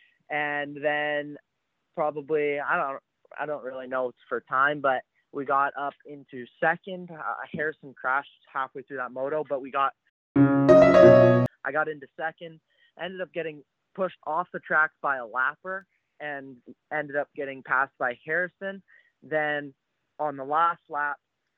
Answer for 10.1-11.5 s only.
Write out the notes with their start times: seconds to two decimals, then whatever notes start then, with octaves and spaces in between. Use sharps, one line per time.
10.36 C#3
10.69 F#3 D#5
10.82 E5
10.94 C#5 D#5
11.03 B2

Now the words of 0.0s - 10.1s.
and then probably I don't I don't really know it's for time, but we got up into second. Uh, Harrison crashed halfway through that moto, but we got